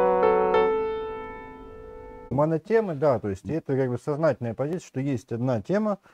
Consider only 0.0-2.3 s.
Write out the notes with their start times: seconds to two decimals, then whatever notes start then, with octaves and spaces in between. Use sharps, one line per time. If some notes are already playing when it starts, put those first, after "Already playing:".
Already playing: F#3 B4
0.23 A4
0.54 A4